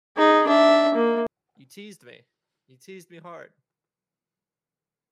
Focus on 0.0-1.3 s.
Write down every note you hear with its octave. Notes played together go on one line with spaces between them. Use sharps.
D#4 G#4
D4 E5
A#3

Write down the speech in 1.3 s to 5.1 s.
You teased me. You teased me hard.